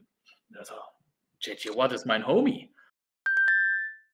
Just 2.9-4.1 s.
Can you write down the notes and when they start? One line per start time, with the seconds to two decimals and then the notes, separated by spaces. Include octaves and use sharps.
3.26 G6
3.37 G6
3.48 A6